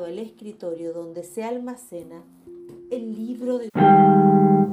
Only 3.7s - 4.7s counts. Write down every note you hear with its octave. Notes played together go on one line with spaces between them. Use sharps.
G#2 D#3 G3 G#4 F5 G5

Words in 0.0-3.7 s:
al escritorio donde se almacena el libro de